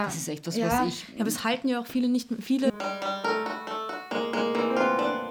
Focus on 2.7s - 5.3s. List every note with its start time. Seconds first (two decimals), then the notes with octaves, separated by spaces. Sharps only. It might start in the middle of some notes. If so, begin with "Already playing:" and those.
Already playing: G#3
2.80 G3
3.02 G3
3.24 A3 A#4
3.46 F#4
3.67 A3
3.89 F#4
4.11 G#3 A#3
4.33 G#3 A#3
4.55 E3 A#3
4.70 C4
4.77 B3 F4
4.99 B3 D4